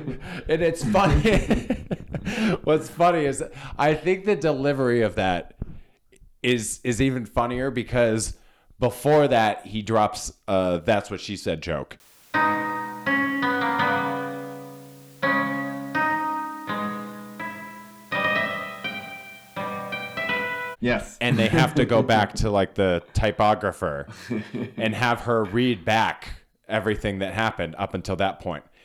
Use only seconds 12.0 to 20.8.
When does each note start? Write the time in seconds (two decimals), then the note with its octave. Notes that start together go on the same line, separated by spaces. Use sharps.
12.34 B2 G#3 D#4
13.06 C#4
13.42 B3
13.61 A#3
13.79 C#3 G3 B3
15.22 C#3 G#3 C#4
15.95 D#4
16.67 B2 G#3
17.39 E4
18.11 B2 G3 D#5
18.24 D#5
18.35 E5
18.84 G5
19.56 B2 G3
19.92 G5
20.17 E5
20.29 B4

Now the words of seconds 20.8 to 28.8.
yes. and they have to go back to like the typographer and have her read back everything that happened up until that point.